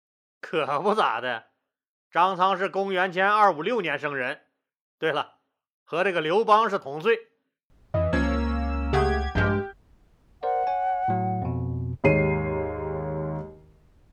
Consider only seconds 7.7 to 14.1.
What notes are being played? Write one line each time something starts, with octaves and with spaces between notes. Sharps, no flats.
F2 E3 D#5
C#2 F3 A#3 C#4 E6 G#6
C#3 A3 G4 G#4 F#5 G#6
A#1 G2 G#3 G4 F6 G6
A#4 C5 D5 F#5
C#5 G#5
A2 F#3
F2 B2
D#2 G#2 G4 C#5 C7 D#7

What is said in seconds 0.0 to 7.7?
可不咋的，张苍是公元前二五六年生人。对了，和这个刘邦是同岁，